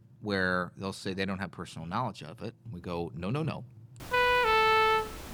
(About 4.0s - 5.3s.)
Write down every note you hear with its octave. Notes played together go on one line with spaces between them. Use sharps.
B4
A4